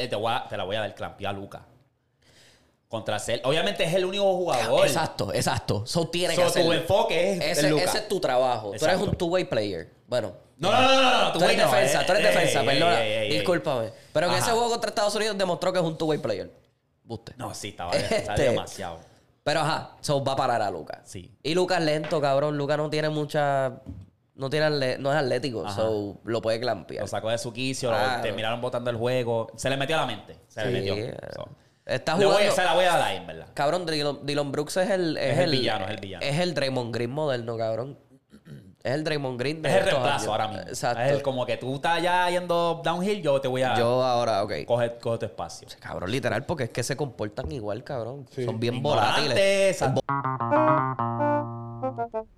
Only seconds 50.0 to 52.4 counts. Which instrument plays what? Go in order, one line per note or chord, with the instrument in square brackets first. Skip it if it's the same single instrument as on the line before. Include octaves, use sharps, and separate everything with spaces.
[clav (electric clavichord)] C#3
C3
A#2
[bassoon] D4
[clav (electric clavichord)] B2 [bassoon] D#4
[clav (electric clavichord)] C#3
C3
A#2
[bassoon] D4
C4
A#3
A3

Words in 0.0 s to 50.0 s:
él- te, voy a- te la voy a dar clampear a Luca. Contra Cel. Obviamente es el único jugador. Exacto, exacto. So tiene So, que tu enfoque es ese, el Luka. ese es tu trabajo. Tú eres un two-way player. Bueno. No, no, no, no, Tú eres defensa, eh, tú eres eh, defensa, eh, perdona. eh, eh, eh. Discúlpame. Pero que Ajá. ese juego contra Estados Unidos demostró que es un two-way player. Buste. No, sí, estaba, Este- demasiado. Pero ajá, so va a parar a Lucas. Sí. Y Lucas es lento, cabrón. Lucas no tiene mucha. No, tiene no es atlético, Ajá. so lo puede clampear. Lo sacó de su quicio, Claro. lo terminaron botando el juego. Se le metió a la mente. Se le Sí, metió. eh. So. Está Le voy a- jugando. se la voy a dar, en verdad. Cabrón, Dylan, Dylan Brooks es el. Es el villano, es el villano. Es el Draymond Green moderno, cabrón. Es el Draymond Green de Es el estos reemplazo años. ahora mismo. Exacto. Es el como que tú estás ya yendo downhill, yo te voy a Yo ahora, ok. coger, coger tu espacio. Cabrón, literal, porque es que se comportan igual, cabrón. Sí. Son bien Ignorantes, volátiles. exacto.